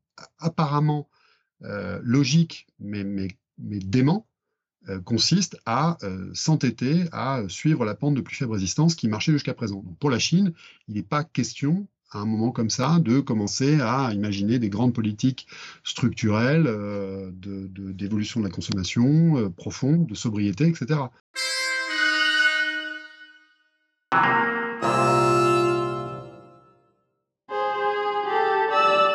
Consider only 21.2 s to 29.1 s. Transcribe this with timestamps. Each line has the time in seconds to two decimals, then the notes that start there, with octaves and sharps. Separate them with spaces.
21.35 E4 C5
21.88 D#4 F#6
24.12 C3 E3 F#3
24.23 A#3
24.83 C2 A#2 F4 E6
27.50 G#4 C5
27.78 G#4
28.26 G4 A4
28.72 D5 E6